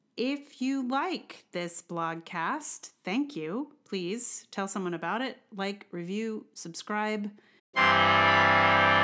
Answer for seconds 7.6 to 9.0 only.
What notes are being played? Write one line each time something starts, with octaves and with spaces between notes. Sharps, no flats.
G2 E3 G3 C4 C6
B5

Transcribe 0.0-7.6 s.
if you like this blogcast, thank you. Please tell someone about it. Like, review, subscribe,